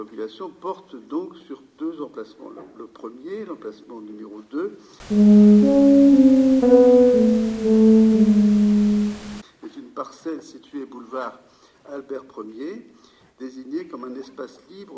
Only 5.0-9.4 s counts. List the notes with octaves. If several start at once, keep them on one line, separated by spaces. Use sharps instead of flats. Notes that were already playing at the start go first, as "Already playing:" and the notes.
G#3
C#4
C4
B3
A3
A3
G#3